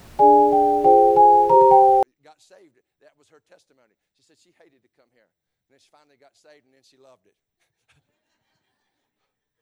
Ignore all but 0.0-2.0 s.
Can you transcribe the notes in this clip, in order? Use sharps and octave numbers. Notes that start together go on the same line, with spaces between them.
D4 G#4 D5 G#5
G5
F4 G#4 C5 G5
G#5
G4 C5 A#5
A#5
G5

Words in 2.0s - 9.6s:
got saved. That was her testimony. She said she hated to come here. And then she finally got saved, and then she loved it.